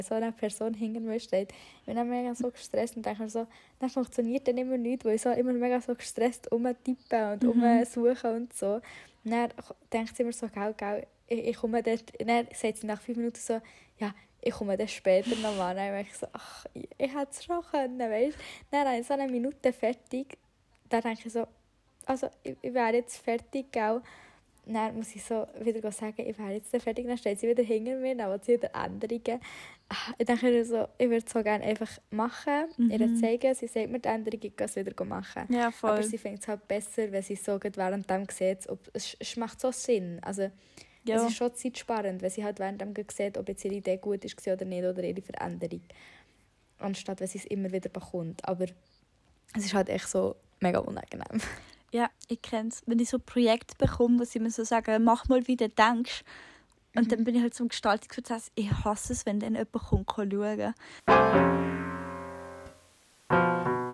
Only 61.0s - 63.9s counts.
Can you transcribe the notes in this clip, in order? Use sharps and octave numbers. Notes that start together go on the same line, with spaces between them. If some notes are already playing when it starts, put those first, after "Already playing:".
C2 A3 C5 G#5 D6
F2 C3 C#4
B2 F3
B2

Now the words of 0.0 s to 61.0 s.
so eine Person hinter mir steht. Ich bin dann mega so gestresst und denke mir so, dann funktioniert dann immer nichts, weil ich so immer mega so gestresst rumtippen und Mhm. rumsuchen und so. Und dann denkt sie immer so, gell, gell, ich, ich komme dort, und dann sagt sie nach fünf Minuten so, ja, ich komme dann später nochmal. Dann denke ich so, ach, ich, ich hätte es schon können, weißt du. Dann habe ich so eine Minute fertig, dann denke ich so, also ich, ich wäre jetzt fertig, gell. Dann muss ich so wieder sagen, ich wäre jetzt fertig, dann steht sie wieder hinter mir, dann will sie wieder Änderungen. Ah, Ich denke so, ich würde es so gerne einfach machen, ihr zeigen, sie sagt mir die Änderung, ich kann es wieder machen. Ja, voll. Aber sie findet es halt besser, wenn sie so während dem sieht, ob, es, es macht so Sinn. Also, Ja. es ist schon zeitsparend, wenn sie halt während dem sieht, ob jetzt ihre Idee gut ist oder nicht, oder ihre Veränderung. Anstatt, wenn sie es immer wieder bekommt. Aber es ist halt echt so mega unangenehm. Ja, ich kenne es. Wenn ich so Projekte bekomme, wo sie mir so sagen, mach mal, wie du denkst. Und dann bin ich halt zum Gestaltungsprozess. Ich hasse es, wenn dann jemand kommt, kann schauen